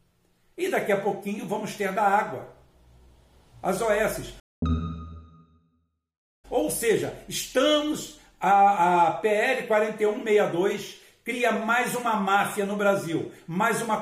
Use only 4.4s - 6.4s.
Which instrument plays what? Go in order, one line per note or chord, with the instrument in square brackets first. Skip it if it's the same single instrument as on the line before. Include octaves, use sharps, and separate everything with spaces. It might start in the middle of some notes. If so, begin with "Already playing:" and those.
[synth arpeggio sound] E2 D#6